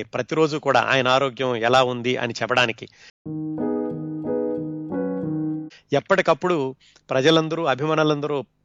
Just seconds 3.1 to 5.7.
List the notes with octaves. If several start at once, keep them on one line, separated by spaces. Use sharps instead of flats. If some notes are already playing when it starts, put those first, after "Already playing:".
D#3
B3 D#4 G#4 B4
D#3
B3 D#4 G#4 B4
D#3
F#3 C#4 F#4 B4
D#3